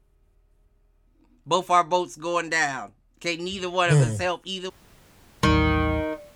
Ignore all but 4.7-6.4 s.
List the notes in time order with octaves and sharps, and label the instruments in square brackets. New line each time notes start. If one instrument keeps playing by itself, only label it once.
[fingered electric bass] A1 D#2 G3 [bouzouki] D#3